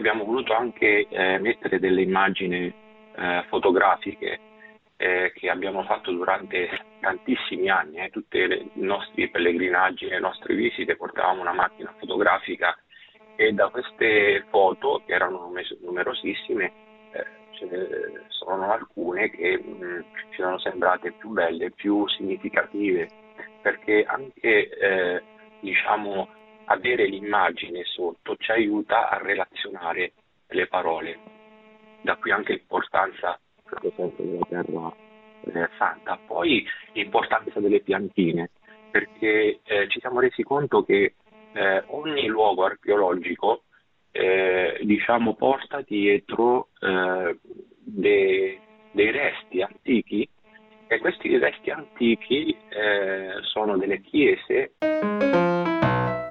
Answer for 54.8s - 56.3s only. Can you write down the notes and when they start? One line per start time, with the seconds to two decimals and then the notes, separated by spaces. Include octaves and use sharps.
54.82 D#4
55.02 G#3
55.21 C#4
55.33 F3
55.65 E4
55.82 B1
56.07 E5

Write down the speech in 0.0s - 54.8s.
abbiamo voluto anche eh, mettere delle immagini eh, fotografiche eh, che abbiamo fatto durante tantissimi anni, eh, tutti i nostri pellegrinaggi, le nostre visite, portavamo una macchina fotografica e da queste foto, che erano numerosissime, eh, sono alcune che mh, ci sono sembrate più belle, più significative, perché anche eh, diciamo, avere l'immagine sotto ci aiuta a relazionare le parole. Da qui anche l'importanza della terra eh, santa. Poi l'importanza delle piantine, perché eh, ci siamo resi conto che eh, ogni luogo archeologico eh, diciamo, porta dietro eh, dei, dei resti antichi e questi resti antichi eh, sono delle chiese,